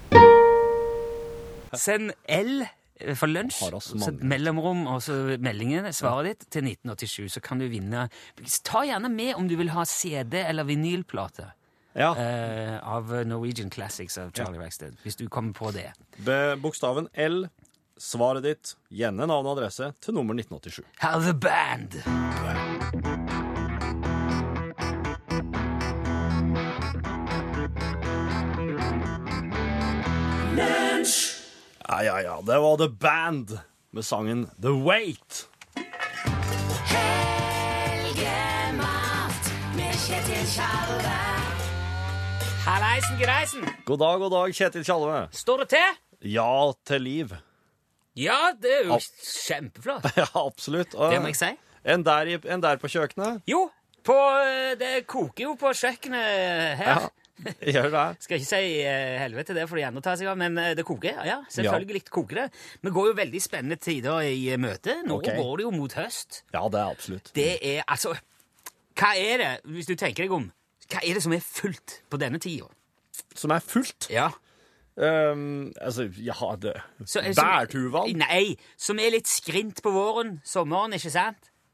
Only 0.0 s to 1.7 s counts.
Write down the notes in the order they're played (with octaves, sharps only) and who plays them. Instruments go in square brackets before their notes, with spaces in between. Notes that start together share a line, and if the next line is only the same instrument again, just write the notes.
[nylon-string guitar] A#4 D5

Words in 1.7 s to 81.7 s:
Send L for lunsj, så mellomrom og så meldingen, svaret ditt, til 1987, så kan du vinne Ta gjerne med om du vil ha CD eller vinylplate Ja. uh, av Norwegian Classics av Charlie Rackstead, hvis du kommer på det. Be bokstaven L, svaret ditt, gjerne navn og adresse, til nummer 1987. Her er The Band! Ja, ja, ja. Det var The Band med sangen The Wait. Halleisen, greisen! God dag, god dag, Kjetil Tjalve. Står det til? Ja til liv. Ja, det er jo Ab kjempeflott. Ja, absolutt. Og Det må jeg si. En der, i, en der på kjøkkenet. Jo, på, eh, det koker jo på kjøkkenet her. Ja. Gjør det. Skal ikke si eh, helvete det for de andre tar seg av, men eh, det koker. Ja, selvfølgelig koker det. Vi går jo veldig spennende tider i møte. Nå okay. går det jo mot høst. Ja, det er absolutt. Det er altså Hva er det, hvis du tenker deg om, hva er det som er fullt på denne tida? Som er fullt. Ja. Um, altså, ja, det eh, Bærtuvan. Nei, som er litt skrint på våren, sommeren, ikke sant?